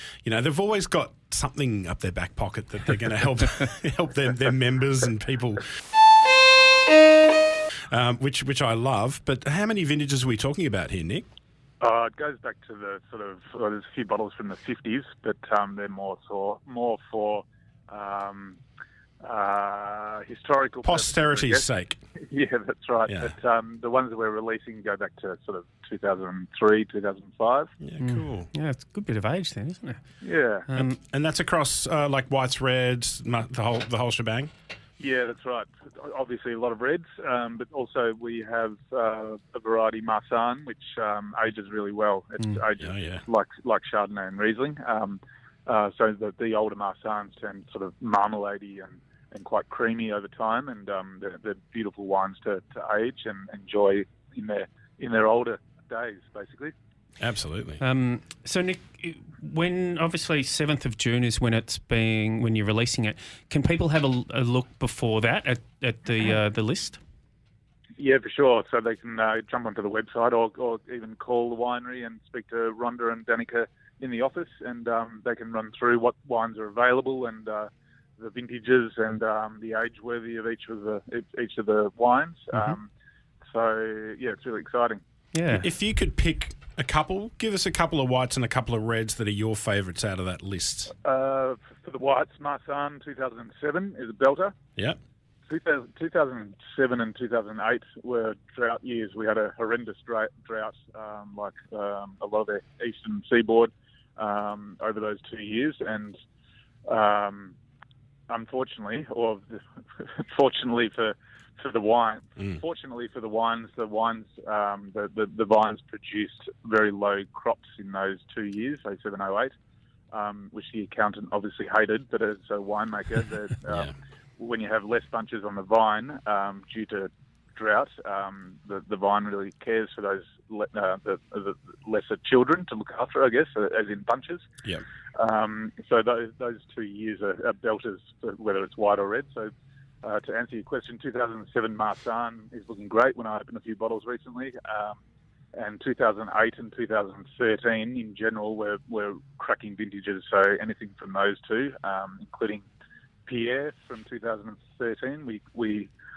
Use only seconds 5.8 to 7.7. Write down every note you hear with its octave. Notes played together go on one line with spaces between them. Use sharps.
A5
C5
D#4
D#5